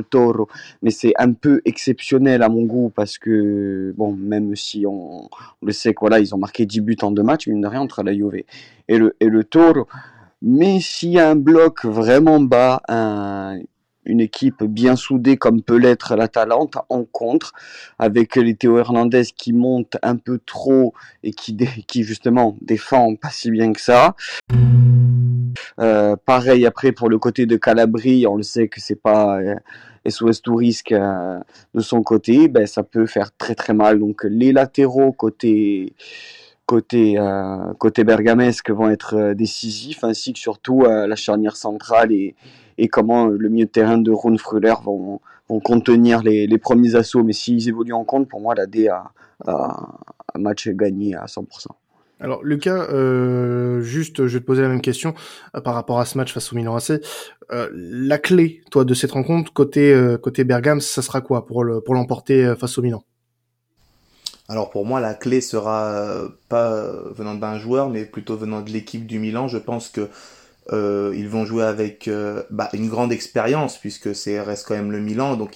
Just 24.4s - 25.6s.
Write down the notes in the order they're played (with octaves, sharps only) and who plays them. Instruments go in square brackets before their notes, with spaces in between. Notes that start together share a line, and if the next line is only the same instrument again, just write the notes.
[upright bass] B2 A#3